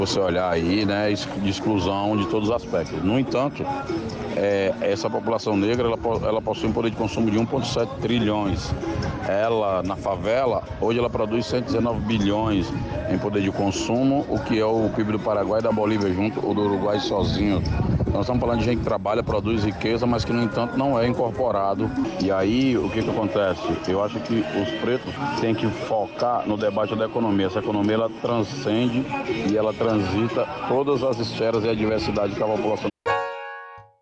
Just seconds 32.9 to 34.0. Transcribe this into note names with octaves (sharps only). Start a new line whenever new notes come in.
A#4 C#5 F#5 G#5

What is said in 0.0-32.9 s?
você olhar aí, né, de exclusão de todos os aspectos. No entanto, é, essa população negra ela, ela possui um poder de consumo de 1,7 trilhões. Ela, na favela, hoje ela produz 119 bilhões em poder de consumo, o que é o PIB do Paraguai da Bolívia junto, ou do Uruguai sozinho. Nós estamos falando de gente que trabalha, produz riqueza, mas que, no entanto, não é incorporado. E aí, o que, que acontece? Eu acho que os pretos têm que focar no debate da economia. Essa economia, ela transcende e ela transita todas as esferas e a diversidade que a população